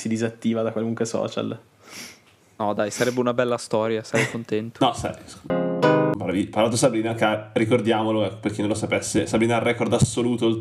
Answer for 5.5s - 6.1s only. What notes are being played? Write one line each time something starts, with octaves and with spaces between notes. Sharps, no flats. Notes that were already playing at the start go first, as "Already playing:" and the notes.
Already playing: C#3 F3 G#3 C4
C3 D#3 G#3 B4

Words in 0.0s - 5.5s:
si disattiva da qualunque social. No, dai, sarebbe una bella storia, sarei contento. No, sai.